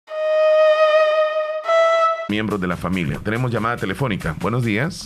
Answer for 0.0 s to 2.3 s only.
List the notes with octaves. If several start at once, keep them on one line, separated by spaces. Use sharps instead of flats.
D#5
E5